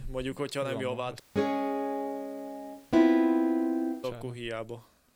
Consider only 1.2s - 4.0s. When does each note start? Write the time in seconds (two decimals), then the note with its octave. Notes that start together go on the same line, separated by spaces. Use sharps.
1.36 G#3 C#4 G#4 C#5
2.93 B3 C4 E4 F4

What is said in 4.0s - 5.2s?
akkor hiába.